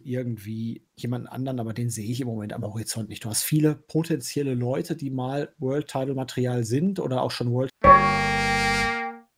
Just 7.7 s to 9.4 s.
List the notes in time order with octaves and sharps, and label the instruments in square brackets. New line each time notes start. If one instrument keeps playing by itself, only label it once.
[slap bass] G1 [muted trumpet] A#3 [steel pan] C#5 [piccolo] G5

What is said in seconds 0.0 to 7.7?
irgendwie jemanden anderen, aber den sehe ich im Moment am Horizont nicht. Du hast viele potenzielle Leute, die mal World Title Material sind oder auch schon World